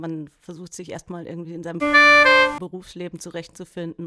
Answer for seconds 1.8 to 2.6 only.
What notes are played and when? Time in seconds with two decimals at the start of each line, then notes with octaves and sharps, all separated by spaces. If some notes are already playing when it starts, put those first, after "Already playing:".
Already playing: D4
1.94 D5
2.25 C5